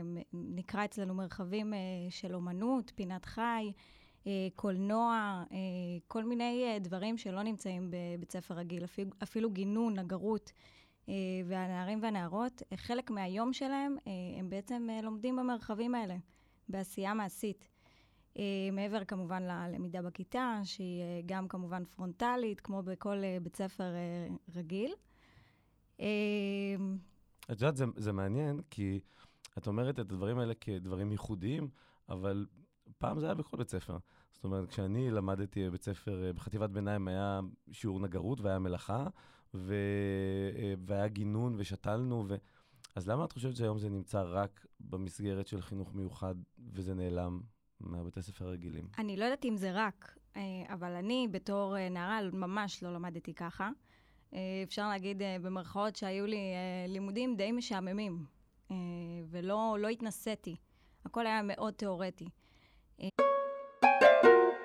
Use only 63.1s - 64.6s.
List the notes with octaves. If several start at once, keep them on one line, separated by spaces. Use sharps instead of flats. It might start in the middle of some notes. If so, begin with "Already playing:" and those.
C#5
C#5 G5 G#5
C5 D5 E5 F5
F4 F#4 A#4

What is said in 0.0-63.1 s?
נקרא אצלנו מרחבים של אומנות, פינת חי, קולנוע, כל מיני דברים שלא נמצאים בבית ספר רגיל, אפילו, אפילו גינון, נגרות. והנערים והנערות, חלק מהיום שלהם, הם בעצם לומדים במרחבים האלה, בעשייה מעשית. מעבר כמובן ללמידה בכיתה, שהיא גם כמובן פרונטלית, כמו בכל בית ספר רגיל. את יודעת, זה, זה מעניין, כי את אומרת את הדברים האלה כדברים ייחודיים, אבל פעם זה היה בכל בית ספר. זאת אומרת, כשאני למדתי בבית ספר, בחטיבת ביניים היה שיעור נגרות והיה מלאכה, ו... והיה גינון ושתלנו, ו... אז למה את חושבת שהיום זה נמצא רק במסגרת של חינוך מיוחד וזה נעלם מהבתי ספר הרגילים? אני לא יודעת אם זה רק, אבל אני בתור נערה ממש לא למדתי ככה. אפשר להגיד במרכאות שהיו לי לימודים די משעממים, ולא לא התנסיתי. הכל היה מאוד תיאורטי.